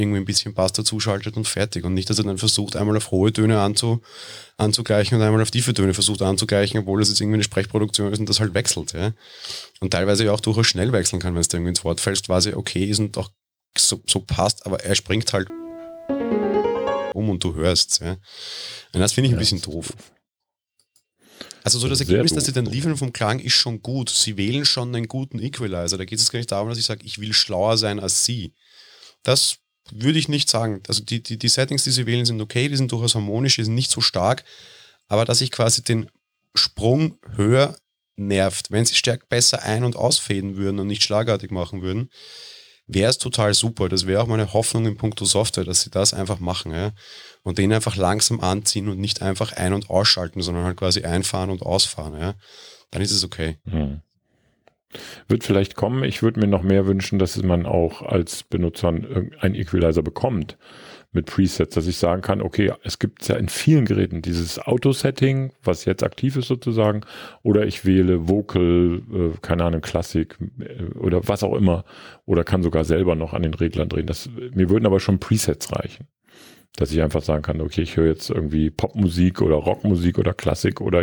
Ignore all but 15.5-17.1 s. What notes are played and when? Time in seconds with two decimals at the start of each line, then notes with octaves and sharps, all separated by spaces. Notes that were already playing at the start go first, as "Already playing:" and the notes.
Already playing: E4
16.09 C#4
16.20 A#3
16.31 G#3
16.43 G4
16.54 G#4
16.64 A#4
16.75 C5
16.87 C#5